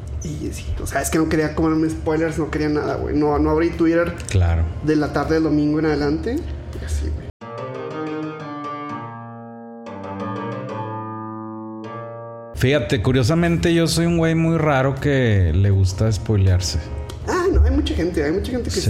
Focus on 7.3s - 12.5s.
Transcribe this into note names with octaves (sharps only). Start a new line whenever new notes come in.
A#2
C3
D#3
D#3
D#3
D#3
D3
D3
A#2
G2
G2
A2
A#2
C3
A2
A#2